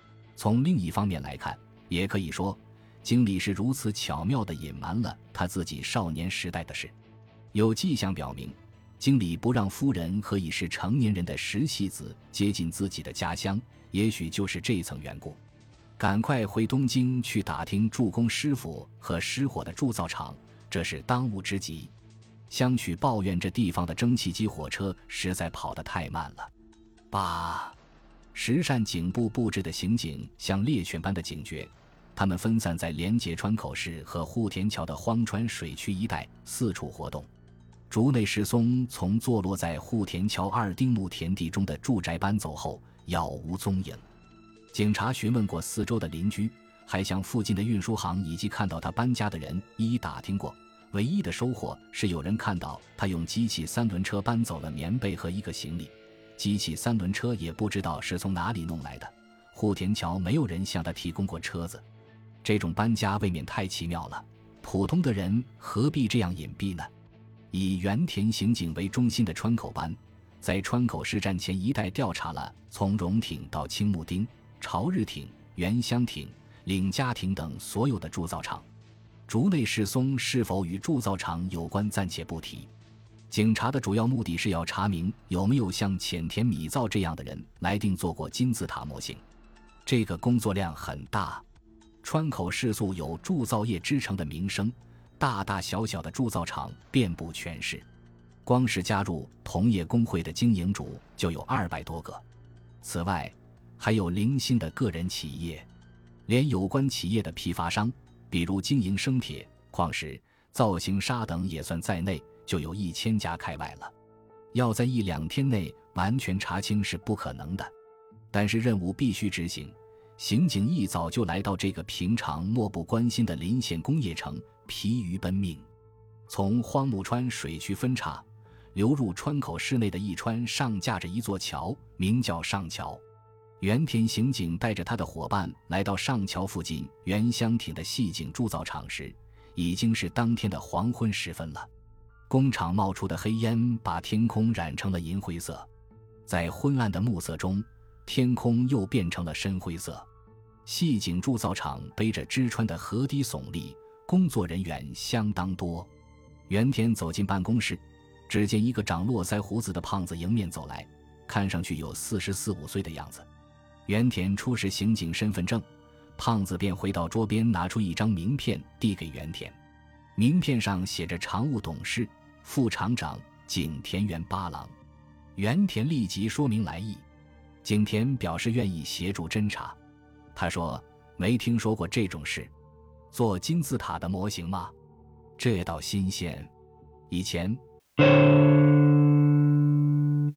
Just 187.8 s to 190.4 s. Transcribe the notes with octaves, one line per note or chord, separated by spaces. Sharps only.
D3 C5 C#5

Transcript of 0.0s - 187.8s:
从另一方面来看，也可以说，经理是如此巧妙地隐瞒了他自己少年时代的事。有迹象表明，经理不让夫人和已是成年人的石细子接近自己的家乡，也许就是这层缘故。赶快回东京去打听铸工师傅和失火的铸造厂，这是当务之急。相取抱怨这地方的蒸汽机火车实在跑得太慢了。八，石善警部布置的刑警像猎犬般的警觉，他们分散在连接川口市和户田桥的荒川水区一带四处活动。竹内石松从坐落在户田桥二丁目田地中的住宅搬走后，杳无踪影。警察询问过四周的邻居，还向附近的运输行以及看到他搬家的人一一打听过。唯一的收获是有人看到他用机器三轮车搬走了棉被和一个行李，机器三轮车也不知道是从哪里弄来的。户田桥没有人向他提供过车子，这种搬家未免太奇妙了。普通的人何必这样隐蔽呢？以原田刑警为中心的川口班，在川口市站前一带调查了从荣町到青木町、朝日町、原乡町、领家町等所有的铸造厂。竹内世松是否与铸造厂有关，暂且不提。警察的主要目的是要查明有没有像浅田米造这样的人来定做过金字塔模型。这个工作量很大。川口市素有铸造业之城的名声，大大小小的铸造厂遍布全市。光是加入同业工会的经营主就有二百多个。此外，还有零星的个人企业，连有关企业的批发商，比如经营生铁、矿石、造型砂等也算在内，就有一千家开外了。要在一两天内完全查清是不可能的，但是任务必须执行。刑警一早就来到这个平常漠不关心的临县工业城，疲于奔命。从荒木川水渠分岔流入川口市内的一川上架着一座桥，名叫上桥。原田刑警带着他的伙伴来到上桥附近原乡町的细井铸造厂时，已经是当天的黄昏时分了。工厂冒出的黑烟把天空染成了银灰色，在昏暗的暮色中。天空又变成了深灰色，细井铸造厂背着支川的河堤耸立，工作人员相当多。原田走进办公室，只见一个长络腮胡子的胖子迎面走来，看上去有四十四五岁的样子。原田出示刑警身份证，胖子便回到桌边拿出一张名片递给原田，名片上写着常务董事、副厂长景田园八郎。原田立即说明来意。景田表示愿意协助侦查。他说：“没听说过这种事，做金字塔的模型吗？这倒新鲜。以前